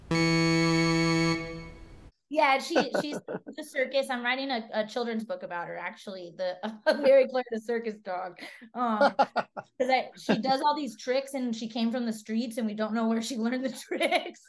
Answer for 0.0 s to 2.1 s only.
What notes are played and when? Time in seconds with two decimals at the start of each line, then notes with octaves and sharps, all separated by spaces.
0.11 E3 C#7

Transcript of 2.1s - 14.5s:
Yeah, she she's the circus. I'm writing a, a children's book about her, actually. The Mary Claire the circus dog. Um, because I she does all these tricks and she came from the streets and we don't know where she learned the tricks.